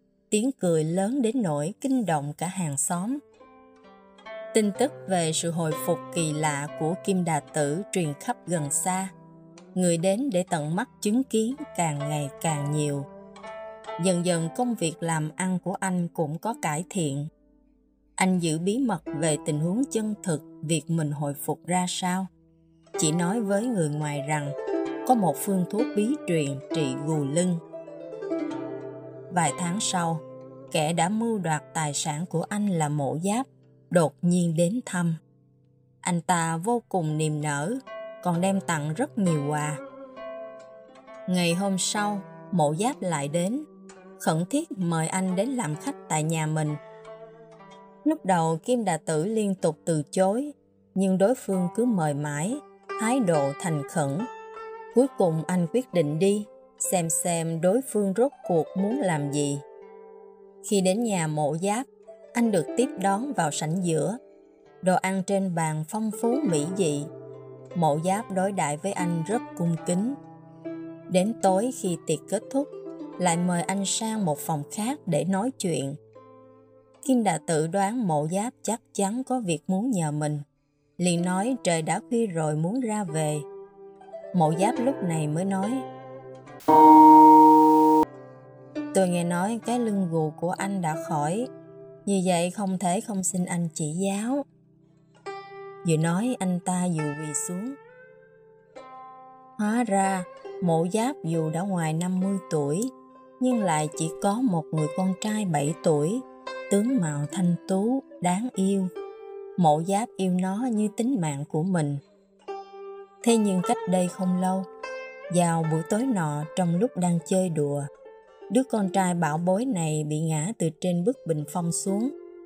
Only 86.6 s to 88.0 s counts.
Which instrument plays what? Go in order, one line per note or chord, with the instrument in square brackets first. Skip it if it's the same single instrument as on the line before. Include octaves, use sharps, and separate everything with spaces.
[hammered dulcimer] D#3